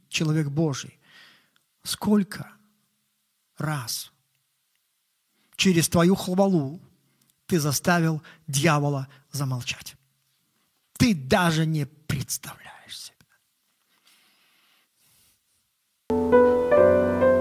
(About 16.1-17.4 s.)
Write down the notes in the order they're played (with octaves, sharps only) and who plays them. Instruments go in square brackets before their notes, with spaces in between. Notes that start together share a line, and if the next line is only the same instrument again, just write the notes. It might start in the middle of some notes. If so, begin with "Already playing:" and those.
Already playing: [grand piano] E2 [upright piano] A4
[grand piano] B3 [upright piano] B4
[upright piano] D5
[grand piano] F#2 [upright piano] C5
[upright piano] C5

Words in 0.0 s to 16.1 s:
человек Божий, сколько раз через твою хвалу ты заставил дьявола замолчать. Ты даже не представляешь себе.